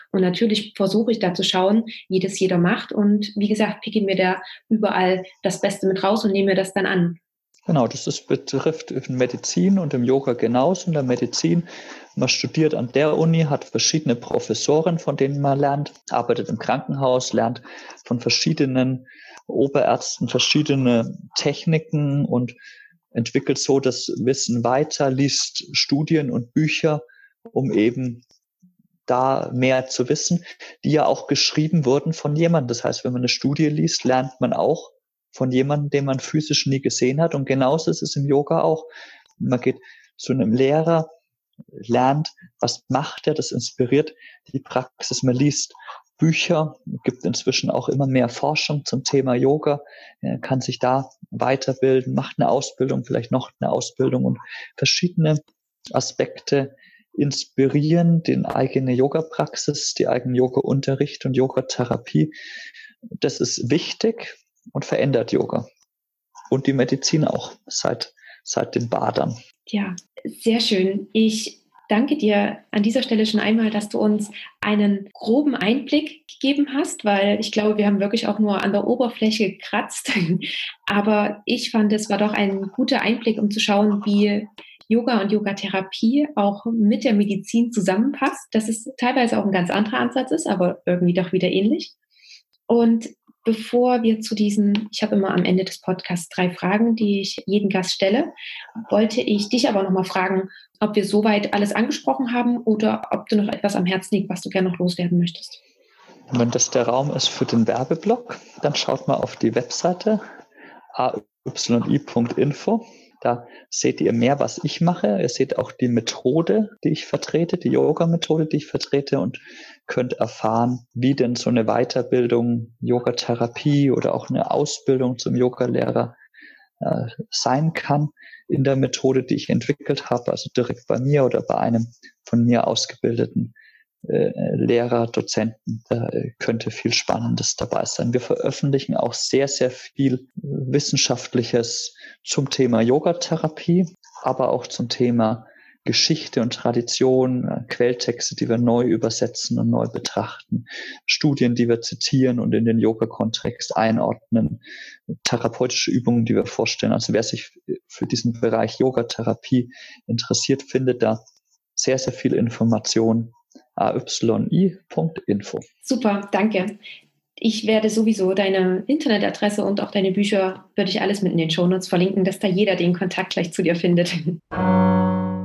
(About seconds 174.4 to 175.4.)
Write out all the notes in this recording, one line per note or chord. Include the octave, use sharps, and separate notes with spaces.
G2 F#3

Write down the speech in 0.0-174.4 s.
Und natürlich versuche ich da zu schauen, wie das jeder macht. Und wie gesagt, picke mir da überall das Beste mit raus und nehme das dann an. Genau, das ist, betrifft Medizin und im Yoga genauso. In der Medizin, man studiert an der Uni, hat verschiedene Professoren, von denen man lernt, arbeitet im Krankenhaus, lernt von verschiedenen Oberärzten verschiedene Techniken und entwickelt so das Wissen weiter, liest Studien und Bücher, um eben da mehr zu wissen, die ja auch geschrieben wurden von jemandem. Das heißt, wenn man eine Studie liest, lernt man auch von jemandem, den man physisch nie gesehen hat. Und genauso ist es im Yoga auch. Man geht zu einem Lehrer, lernt, was macht er, das inspiriert die Praxis. Man liest Bücher, gibt inzwischen auch immer mehr Forschung zum Thema Yoga, kann sich da weiterbilden, macht eine Ausbildung, vielleicht noch eine Ausbildung und verschiedene Aspekte inspirieren, den eigene Yoga-Praxis, die eigene Yoga-Unterricht und Yoga-Therapie. Das ist wichtig und verändert Yoga. Und die Medizin auch seit, seit den Badern. Ja, sehr schön. Ich danke dir an dieser Stelle schon einmal, dass du uns einen groben Einblick gegeben hast, weil ich glaube, wir haben wirklich auch nur an der Oberfläche gekratzt. Aber ich fand, es war doch ein guter Einblick, um zu schauen, wie Yoga und Yogatherapie auch mit der Medizin zusammenpasst, dass es teilweise auch ein ganz anderer Ansatz ist, aber irgendwie doch wieder ähnlich. Und bevor wir zu diesen, ich habe immer am Ende des Podcasts drei Fragen, die ich jeden Gast stelle, wollte ich dich aber nochmal fragen, ob wir soweit alles angesprochen haben oder ob du noch etwas am Herzen liegt, was du gerne noch loswerden möchtest. Wenn das der Raum ist für den Werbeblock, dann schaut mal auf die Webseite ayi.info. Da seht ihr mehr, was ich mache. Ihr seht auch die Methode, die ich vertrete, die Yoga-Methode, die ich vertrete und könnt erfahren, wie denn so eine Weiterbildung, Yogatherapie oder auch eine Ausbildung zum Yogalehrer äh, sein kann in der Methode, die ich entwickelt habe, also direkt bei mir oder bei einem von mir ausgebildeten äh, Lehrer, Dozenten. Da könnte viel Spannendes dabei sein. Wir veröffentlichen auch sehr, sehr viel Wissenschaftliches zum Thema Yogatherapie, aber auch zum Thema Geschichte und Tradition, äh, Quelltexte, die wir neu übersetzen und neu betrachten, Studien, die wir zitieren und in den Yoga-Kontext einordnen, therapeutische Übungen, die wir vorstellen. Also wer sich für diesen Bereich Yogatherapie interessiert, findet da sehr, sehr viel Information ayi.info. Super, danke. Ich werde sowieso deine Internetadresse und auch deine Bücher, würde ich alles mit in den Shownotes verlinken, dass da jeder den Kontakt gleich zu dir findet.